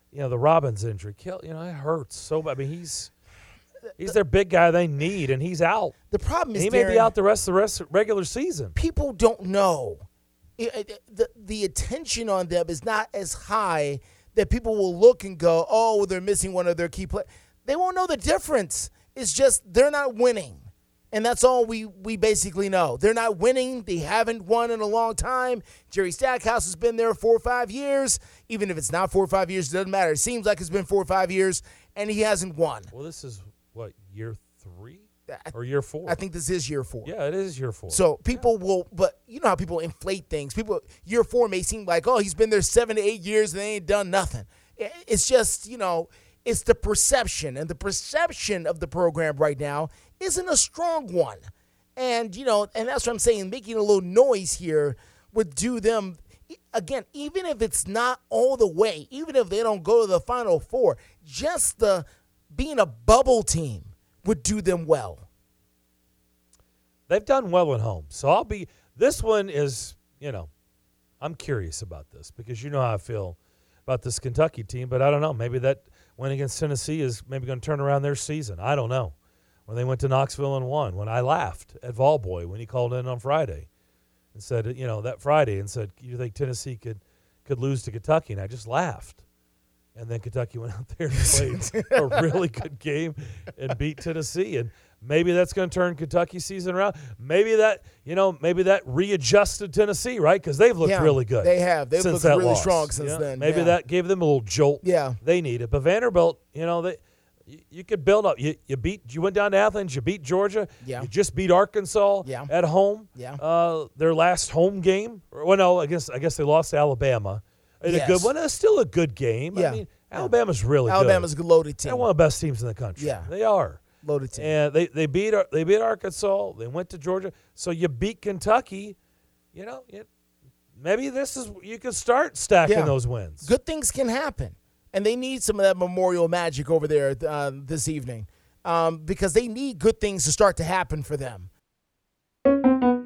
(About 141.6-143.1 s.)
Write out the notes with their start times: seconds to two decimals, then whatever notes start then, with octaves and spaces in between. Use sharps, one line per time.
142.45 C#4
142.64 C4
142.82 B3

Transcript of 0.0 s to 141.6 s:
You know, the Robbins injury, kill. You know, it hurts so bad. I mean, he's he's their big guy they need, and he's out. The problem is he may be out the rest of the rest regular season. People don't know. It- it- the the attention on them is not as high that people will look and go, "Oh, they're missing one of their key players." They won't know the difference. It's just they're not winning. And that's all we, we basically know. They're not winning. They haven't won in a long time. Jerry Stackhouse has been there four or five years. Even if it's not four or five years, it doesn't matter. It seems like it's been four or five years, and he hasn't won. Well, this is what year three or year four. I think this is year four. Yeah, it is year four. So people will, but you know how people inflate things. People, year four may seem like, oh, he's been there seven to eight years and they ain't done nothing. It's just, you know, it's the perception, and the perception of the program right now isn't a strong one. And you know, and that's what I'm saying. Making a little noise here would do them. Again, even if it's not all the way, even if they don't go to the final four, just the being a bubble team would do them well. They've done well at home. So I'll be this one is, you know, I'm curious about this because you know how I feel about this Kentucky team, but I don't know. Maybe that win against Tennessee is maybe going to turn around their season. I don't know. When they went to Knoxville and won, when I laughed at Volboy when he called in on Friday and said, you know, that Friday and said, you think Tennessee could could lose to Kentucky? And I just laughed. And then Kentucky went out there and played a really good game and beat Tennessee. And maybe that's going to turn Kentucky season around. Maybe that, you know, maybe that readjusted Tennessee, right? Because they've looked Yeah, really good. they have. They've looked really loss. strong since Yeah, then, Maybe yeah. that gave them a little jolt. Yeah. they needed. But Vanderbilt, you know, they. You, you could build up. You, you beat. You went down to Athens. You beat Georgia. Yeah. You just beat Arkansas. Yeah. At home. Yeah. Uh, their last home game. Well, no, I guess I guess they lost to Alabama. In Yes. a good one. It's still a good game. Yeah. I mean, Alabama's really Alabama's good. a loaded team. They're one of the best teams in the country. Yeah. they are. Loaded team. And they, they beat they beat Arkansas. They went to Georgia. So you beat Kentucky. You know, it, maybe this is you can start stacking Yeah. those wins. Good things can happen, and they need some of that memorial magic over there uh, this evening um, because they need good things to start to happen for them.